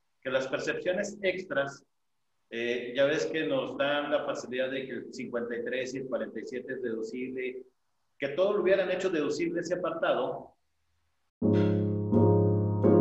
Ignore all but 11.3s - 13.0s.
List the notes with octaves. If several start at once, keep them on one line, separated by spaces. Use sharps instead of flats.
G#2 F3 G#3 D#4 C#5
G#2 F3 G#3 D#4 C#5
F3 G#3 D#4 C#5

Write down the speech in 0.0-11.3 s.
que las percepciones extras, eh, ya ves que nos dan la facilidad de que el 53 y el 47 es deducible, que todo lo hubieran hecho deducible ese apartado,